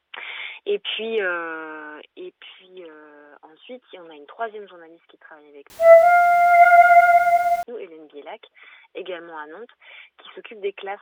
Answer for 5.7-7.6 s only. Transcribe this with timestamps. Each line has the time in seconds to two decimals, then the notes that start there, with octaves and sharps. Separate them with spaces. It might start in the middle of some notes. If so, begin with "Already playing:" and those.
5.79 E5
6.01 F5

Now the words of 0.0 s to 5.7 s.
Et puis, euh, et puis euh, ensuite, on a une troisième journaliste qui travaille avec